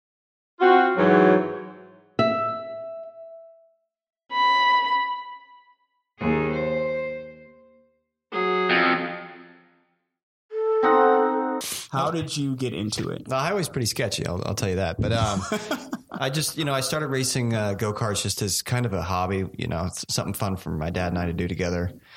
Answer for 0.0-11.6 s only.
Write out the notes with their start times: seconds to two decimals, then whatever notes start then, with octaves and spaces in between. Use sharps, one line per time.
0.60 C4 F4 F#4
0.96 G#2 E3 F#3
2.19 E5
4.32 B5
6.19 D#2 G#4
6.52 C5
8.32 F#3 G#4
8.70 F2
10.52 A4
10.83 C4 D#4 F#5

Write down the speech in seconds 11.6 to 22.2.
How did you get into it? The highway's pretty sketchy. I'll, I'll tell you that. But um, I just, you know, I started racing uh, go karts just as kind of a hobby. You know, something fun for my dad and I to do together.